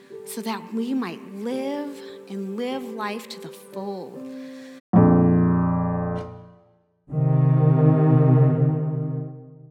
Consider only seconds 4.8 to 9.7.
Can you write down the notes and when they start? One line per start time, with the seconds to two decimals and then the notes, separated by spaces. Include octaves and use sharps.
4.93 A#1 F2
7.11 C3 D#3